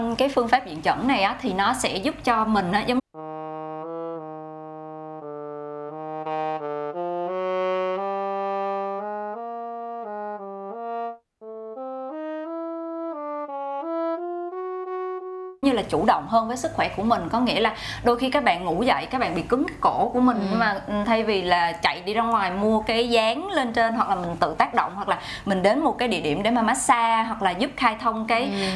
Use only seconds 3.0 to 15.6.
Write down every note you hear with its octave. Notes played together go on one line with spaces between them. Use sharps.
D#3
E3
D#3
D3
D#3
D#3
D3
F3
F#3
G3
G#3
A#3
G#3
G3
A#3
A3
C4
D#4
E4
D4
C#4
E4
F4
F#4
F#4
F#4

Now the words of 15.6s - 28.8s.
như là chủ động hơn với sức khỏe của mình có nghĩa là đôi khi các bạn ngủ dậy các bạn bị cứng cái cổ của mình ừ. nhưng mà ừ, thay vì là chạy đi ra ngoài mua cái dán lên trên hoặc là mình tự tác động hoặc là mình đến một cái địa điểm để mà massage hoặc là giúp khai thông cái ừ.